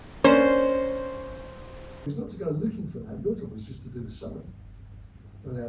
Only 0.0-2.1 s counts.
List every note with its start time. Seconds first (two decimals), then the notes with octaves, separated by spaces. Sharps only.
0.24 A#3 C#4 D4 C5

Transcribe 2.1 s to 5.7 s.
is not to go looking for that, your job is just to do the sowing. Allow